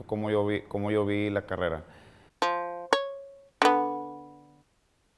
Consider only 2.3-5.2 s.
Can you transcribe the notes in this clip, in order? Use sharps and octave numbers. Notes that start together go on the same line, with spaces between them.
F3
C#5
D3 B3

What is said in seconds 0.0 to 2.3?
cómo yo vi, cómo yo vi la carrera.